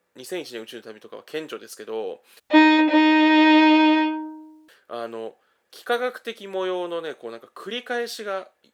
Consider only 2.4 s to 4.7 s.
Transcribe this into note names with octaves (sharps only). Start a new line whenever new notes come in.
D#4
D#4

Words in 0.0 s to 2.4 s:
2001年宇宙の旅とかは顕著ですけど